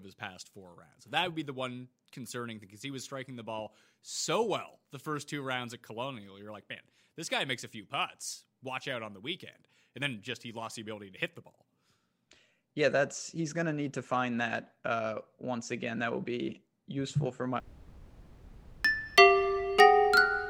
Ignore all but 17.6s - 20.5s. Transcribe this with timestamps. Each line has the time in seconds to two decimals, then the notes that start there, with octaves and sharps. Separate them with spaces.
18.84 A6
19.18 G4 F5 D6 B6 G7
19.78 G#4 F#5 G5 A#6
20.13 F6 F#6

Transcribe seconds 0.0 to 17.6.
his past four rounds. So that would be the one concerning thing because he was striking the ball so well the first two rounds at Colonial. You're like, man, this guy makes a few putts. Watch out on the weekend. And then just he lost the ability to hit the ball. Yeah, that's he's going to need to find that uh, once again. That will be useful for my